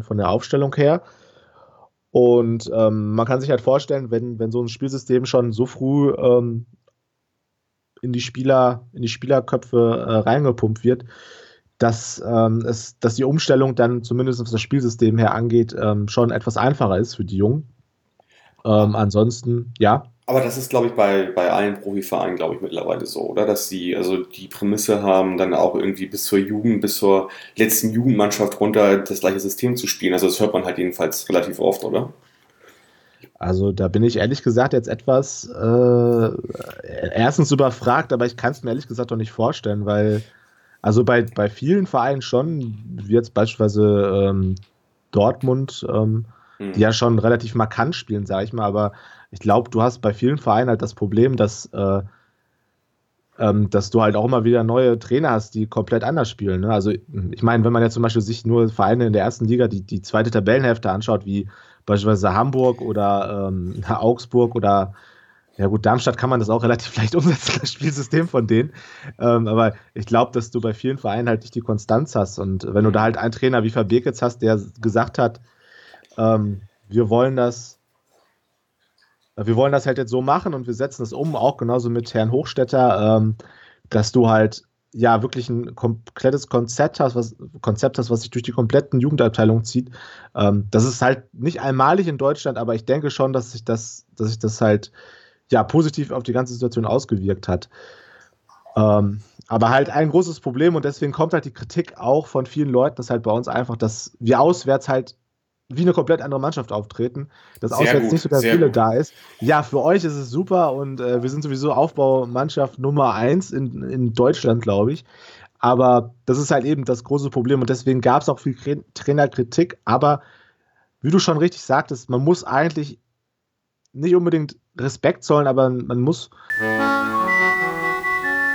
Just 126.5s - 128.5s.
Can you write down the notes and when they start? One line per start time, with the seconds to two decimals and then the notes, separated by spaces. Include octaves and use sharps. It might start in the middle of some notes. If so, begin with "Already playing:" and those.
Already playing: A6
126.58 A2
126.78 C#4
126.99 A2
127.13 C#6
127.19 F#3
127.27 B6
127.40 F#4
127.61 E3
127.82 F#4 B6
128.03 F#4 B6
128.23 C#4 A6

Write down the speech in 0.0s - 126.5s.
von der Aufstellung her. Und ähm, man kann sich halt vorstellen, wenn, wenn so ein Spielsystem schon so früh ähm, in die Spieler, in die Spielerköpfe äh, reingepumpt wird, dass, ähm, es, dass die Umstellung dann zumindest was das Spielsystem her angeht, ähm, schon etwas einfacher ist für die Jungen. Ähm, ansonsten, ja. Aber das ist, glaube ich, bei, bei allen Profivereinen, glaube ich, mittlerweile so, oder? Dass sie also die Prämisse haben, dann auch irgendwie bis zur Jugend, bis zur letzten Jugendmannschaft runter das gleiche System zu spielen. Also das hört man halt jedenfalls relativ oft, oder? Also da bin ich ehrlich gesagt jetzt etwas äh, erstens überfragt, aber ich kann es mir ehrlich gesagt auch nicht vorstellen, weil also bei, bei vielen Vereinen schon, wie jetzt beispielsweise ähm, Dortmund, ähm, mhm. die ja schon relativ markant spielen, sage ich mal. Aber ich glaube, du hast bei vielen Vereinen halt das Problem, dass, äh, ähm, dass du halt auch immer wieder neue Trainer hast, die komplett anders spielen. Ne? Also ich meine, wenn man jetzt zum Beispiel sich nur Vereine in der ersten Liga, die, die zweite Tabellenhälfte anschaut, wie beispielsweise Hamburg oder ähm, Augsburg oder ja gut, Darmstadt kann man das auch relativ leicht umsetzen, das Spielsystem von denen. Ähm, aber ich glaube, dass du bei vielen Vereinen halt nicht die Konstanz hast. Und wenn du da halt einen Trainer wie Verbeek jetzt hast, der gesagt hat, ähm, wir wollen das, wir wollen das halt jetzt so machen und wir setzen es um, auch genauso mit Herrn Hochstetter, ähm, dass du halt ja wirklich ein komplettes Konzept hast, was Konzept hast, was sich durch die kompletten Jugendabteilungen zieht. Ähm, das ist halt nicht einmalig in Deutschland, aber ich denke schon, dass sich das, dass sich das halt ja positiv auf die ganze Situation ausgewirkt hat. Ähm, aber halt ein großes Problem und deswegen kommt halt die Kritik auch von vielen Leuten, dass halt bei uns einfach, dass wir auswärts halt wie eine komplett andere Mannschaft auftreten, dass sehr auswärts gut, nicht so der Wille da ist. Ja, für euch ist es super und äh, wir sind sowieso Aufbaumannschaft Nummer eins in, in Deutschland, glaube ich. Aber das ist halt eben das große Problem und deswegen gab es auch viel Trainerkritik, aber wie du schon richtig sagtest, man muss eigentlich nicht unbedingt Respekt zollen, aber man muss